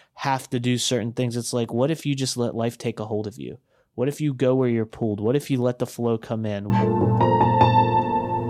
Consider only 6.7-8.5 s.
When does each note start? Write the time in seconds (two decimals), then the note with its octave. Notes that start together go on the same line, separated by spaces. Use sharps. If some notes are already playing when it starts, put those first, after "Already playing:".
Already playing: G2 A#2 A5
6.81 A3
7.01 A#2
7.21 F3 A#5
7.40 A#2 A5
7.61 A#2 A5